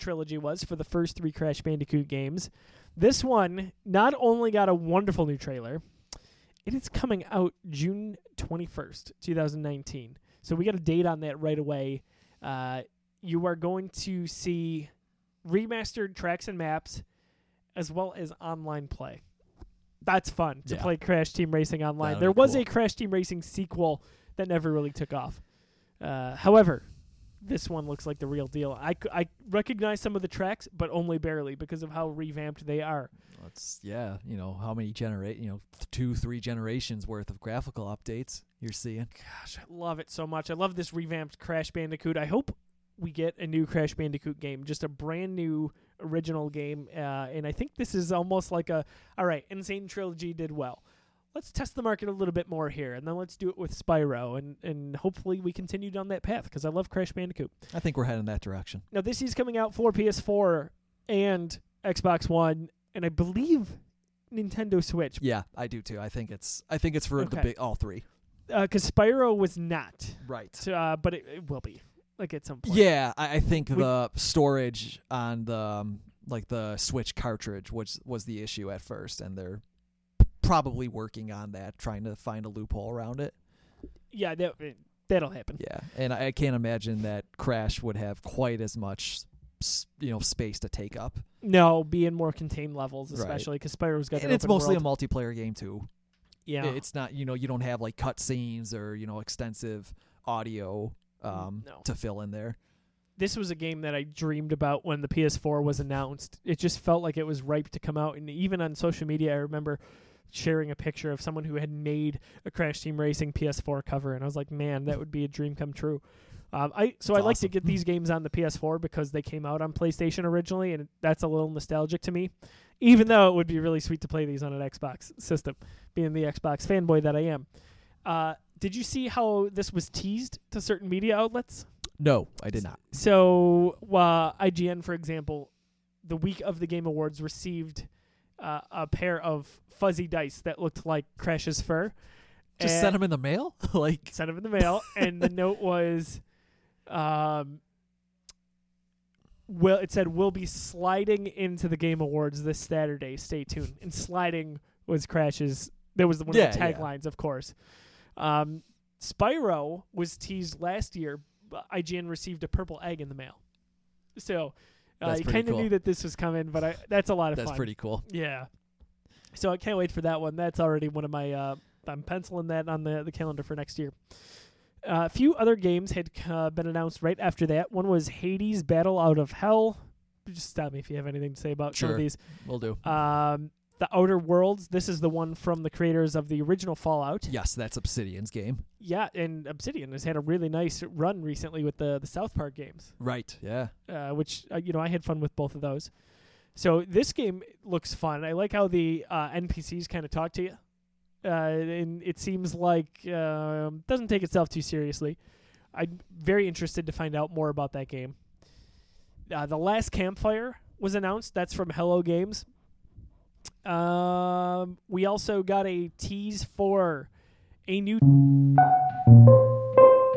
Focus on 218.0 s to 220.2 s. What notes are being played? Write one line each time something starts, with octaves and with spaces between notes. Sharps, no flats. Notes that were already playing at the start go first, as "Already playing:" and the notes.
C#3
F#5
A#2
C5
C5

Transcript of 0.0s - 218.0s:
trilogy was for the first three Crash Bandicoot games. This one not only got a wonderful new trailer, it is coming out June 21st, 2019. So we got a date on that right away. Uh, you are going to see remastered tracks and maps as well as online play. That's fun to Yeah. play Crash Team Racing online. There was cool. a Crash Team Racing sequel that never really took off. Uh, however, this one looks like the real deal. I, I recognize some of the tracks, but only barely because of how revamped they are. Let's yeah. You know how many generate you know two three generations worth of graphical updates you're seeing. Gosh, I love it so much. I love this revamped Crash Bandicoot. I hope we get a new Crash Bandicoot game, just a brand new original game. Uh, and I think this is almost like a all right, N. Sane Trilogy did well. Let's test the market a little bit more here, and then let's do it with Spyro, and and hopefully we continue down that path because I love Crash Bandicoot. I think we're heading that direction. Now this is coming out for PS4 and Xbox One, and I believe Nintendo Switch. Yeah, I do too. I think it's I think it's for the big all three. Because Spyro was not, Right. uh, but it, it will be like at some point. Yeah, I, I think We- the storage on the um, like the Switch cartridge was was the issue at first, and they're probably working on that, trying to find a loophole around it. yeah, that that'll happen. Yeah, and I, can't imagine that Crash would have quite as much you know space to take up. No, be in more contained levels, especially because Spyro's got. And it's mostly world. a multiplayer game too. yeah. It's not you know you don't have like cut scenes or you know extensive audio um, No. to fill in there. this was a game that I dreamed about when the PS4 was announced. It just felt like it was ripe to come out, and even on social media, I remember sharing a picture of someone who had made a Crash Team Racing PS4 cover, and I was like, man, that would be a dream come true. Um, I so That's I like to get these games on the PS4 because they came out on PlayStation originally, and that's a little nostalgic to me. Even though it would be really sweet to play these on an Xbox system, being the Xbox fanboy that I am. Uh, did you see how this was teased to certain media outlets? No, I did not. So, uh, IGN, for example, the week of the Game Awards received uh, a pair of fuzzy dice that looked like Crash's fur. Just send them in the mail, like sent them in the mail, and the note was, um, "Well, it said we'll be sliding into the Game Awards this Saturday. Stay tuned." And sliding was Crash's. That was one of the Yeah, yeah. taglines, of course. Um, Spyro was teased last year. IGN received a purple egg in the mail, so uh, pretty kind of cool. knew that this was coming. But I, that's a lot of fun. that's fun. pretty cool. Yeah. So I can't wait for that one. That's already one of my. Uh, I'm penciling that on the the calendar for next year. Uh, a few other games had uh, been announced right after that. One was Hades: Battle Out of Hell. Just stop me if you have anything to say about some of Sure. these. We'll do. Um, the Outer Worlds. This is the one from the creators of the original Fallout. yes, that's Obsidian's game. Yeah, and Obsidian has had a really nice run recently with the the South Park games, Right. Yeah. uh, which uh, you know I had fun with both of those. So this game looks fun. I like how the uh, NPCs kind of talk to you, uh, and it seems like um doesn't take itself too seriously. I'm very interested to find out more about that game. Uh, the last campfire was announced. That's from Hello Games. Um, we also got a tease for a new